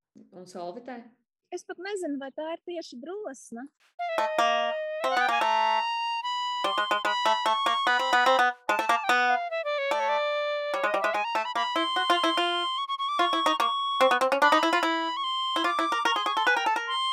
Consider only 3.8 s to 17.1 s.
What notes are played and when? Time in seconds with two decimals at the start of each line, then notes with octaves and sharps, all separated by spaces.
3.99 F5
4.09 E5
4.18 A3 D#5
4.38 A#3
5.00 C4 E5
5.10 F#5
5.17 B3 G5
5.29 A#3 G#5
5.41 A3 A#5
6.23 B5
6.64 G3 C6
6.78 G#3
6.91 G#3
7.05 G#3 B5
7.26 A3
7.46 A3 C#6
7.66 A#3
7.87 B3 B5
7.99 C4
8.13 B3
8.26 C4
8.39 B3
8.68 G#3 A5
8.79 A3
8.89 A#3
9.04 G5
9.09 B3 F#5
9.30 F5
9.51 E5
9.64 D5
9.78 C#5
9.91 A3 D5
10.00 C#5
10.09 D5
10.74 G3 C#5
10.84 G#3
10.87 D#5
10.94 G3
11.01 G#3 E5
11.14 G#3 G#5
11.24 A#5
11.35 A3 A5
11.45 B5
11.55 A#3 B5
11.76 E4 C6
11.96 F#4
12.10 F4
12.24 E4
12.37 F4
12.78 C#6
12.88 C#6
12.99 C#6
13.09 D6
13.19 F4 C#6
13.33 E4
13.46 D#4
13.60 A#3 C#6
14.01 C4
14.11 B3
14.21 C4
14.32 C#4
14.42 D4 B5
14.52 D#4
14.63 E4
14.73 F4
14.83 E4
15.17 C#6
15.24 C6
15.56 E4
15.64 F4 D6
15.79 E4
15.92 A#4
16.05 A#4 C#6
16.16 G#4 C6
16.26 G#4 C#6
16.37 A4 C6
16.47 B4 G#5
16.56 A#4 G5
16.66 A4 A5
16.76 A#4
16.87 C6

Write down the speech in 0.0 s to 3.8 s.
Un Solvitē? Es pat nezinu, vai tā ir tieši drosme.